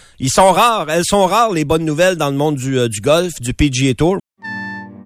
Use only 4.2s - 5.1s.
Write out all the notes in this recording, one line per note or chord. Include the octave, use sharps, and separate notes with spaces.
G2 A#2 A5